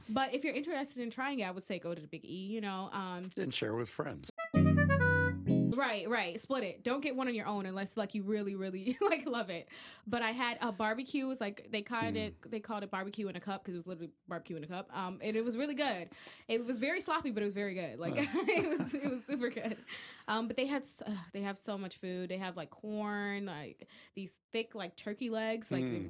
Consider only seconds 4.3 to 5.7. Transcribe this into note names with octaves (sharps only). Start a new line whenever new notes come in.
E5
F#2 D#3 F#3 A#3 C#4 D#5
D#5
D5
C#5
B4
C3 F3 G#3 C4 D#4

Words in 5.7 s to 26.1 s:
Right, right. Split it. Don't get one on your own unless like you really, really like love it. But I had a barbecue. It was like they called mm. it they called it barbecue in a cup because it was literally barbecue in a cup. Um, and it was really good. It was very sloppy, but it was very good. Like it was it was super good. Um, but they had uh, they have so much food. They have like corn, like these thick like turkey legs, like mm.